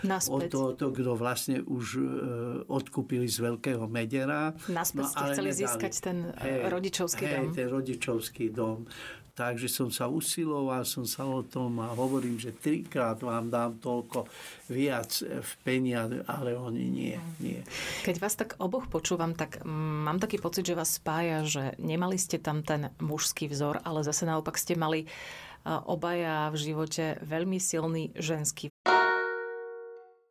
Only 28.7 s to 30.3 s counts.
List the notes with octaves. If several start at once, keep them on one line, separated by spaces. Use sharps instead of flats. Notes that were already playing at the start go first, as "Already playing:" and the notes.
F#4 A#4